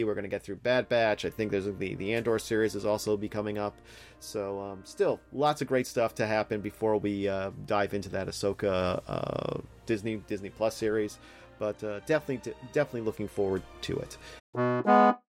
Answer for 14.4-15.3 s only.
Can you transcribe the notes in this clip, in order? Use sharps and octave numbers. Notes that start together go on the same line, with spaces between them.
B2
G#3 B3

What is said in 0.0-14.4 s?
We're going to get through Bad Batch. I think there's the the Andor series is also be coming up. So um, still lots of great stuff to happen before we uh, dive into that Ahsoka uh, Disney Disney Plus series. But uh, definitely definitely looking forward to it.